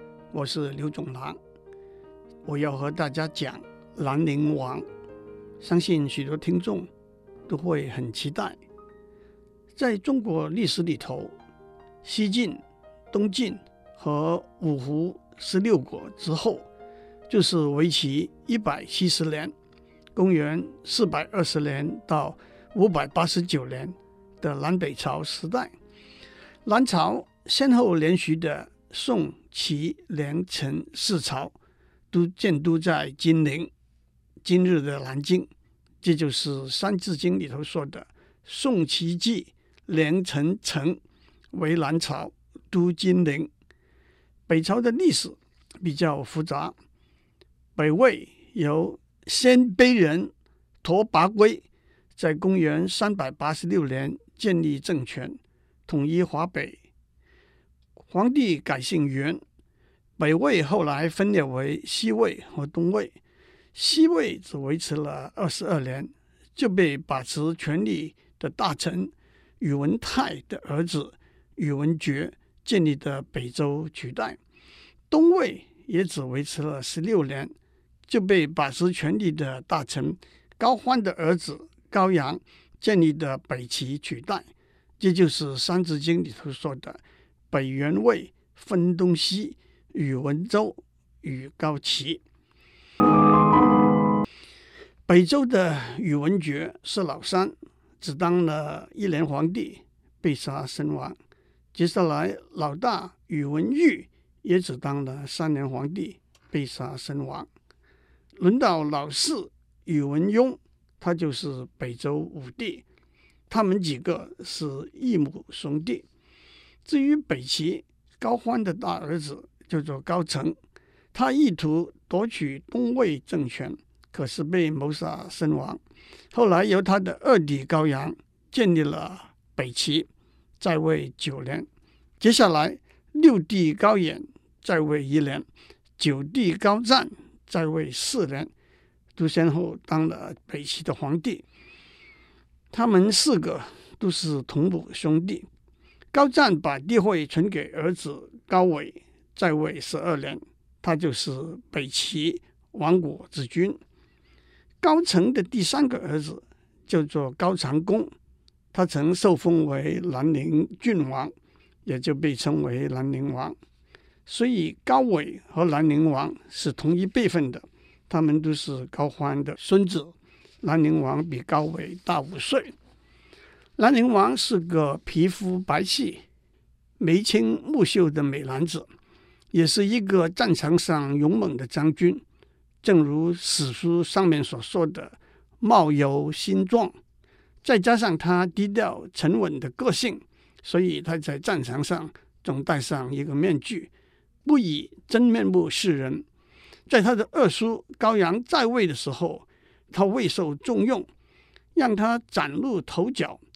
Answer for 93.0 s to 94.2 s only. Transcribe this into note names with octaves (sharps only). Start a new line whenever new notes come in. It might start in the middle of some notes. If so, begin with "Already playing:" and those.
Already playing: D#3 G#3 B3 D#6
D6
C6
D#3 G#3 B3 B5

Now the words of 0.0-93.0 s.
我是刘总郎。我要和大家讲兰陵王，相信许多听众都会很期待。在中国历史里头，西晋、东晋和五胡十六国之后，就是为期一百七十年，公元四百二十年到五百八十九年的南北朝时代。南朝先后连续的宋、齐、梁、陈四朝，都建都在金陵，今日的南京。这就是《三字经》里头说的“宋齐继，梁陈陈，为南朝，都金陵”。北朝的历史比较复杂。北魏由鲜卑人拓跋圭在公元三百八十六年建立政权，统一华北。皇帝改姓元。北魏后来分裂为西魏和东魏。西魏只维持了二十二年，就被把持权力的大臣宇文泰的儿子宇文觉建立的北周取代。东魏也只维持了十六年。就被把持权力的大臣高欢的儿子高阳建立的北齐取代，这就是《三字经》里头说的“北元魏分东西，宇文周与高齐”。